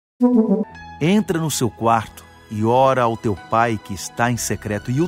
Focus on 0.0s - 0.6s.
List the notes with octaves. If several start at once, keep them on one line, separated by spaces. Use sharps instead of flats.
B3
A3
G3